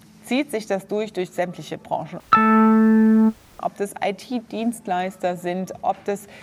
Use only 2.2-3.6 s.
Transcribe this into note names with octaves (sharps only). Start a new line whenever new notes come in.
A3 A5 E6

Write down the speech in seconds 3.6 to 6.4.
Ob das IT-Dienstleister sind, ob das